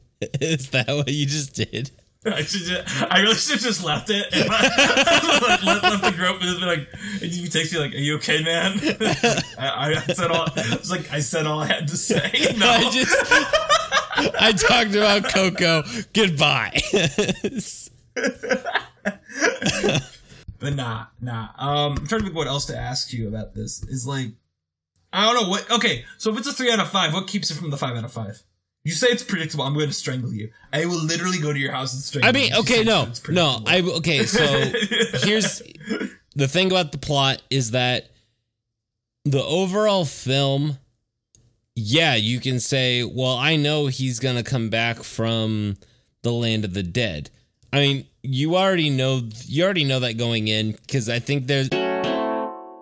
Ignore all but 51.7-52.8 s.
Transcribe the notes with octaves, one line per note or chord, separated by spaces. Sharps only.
F#3 A3 C#4 F#4
A3 C4 E4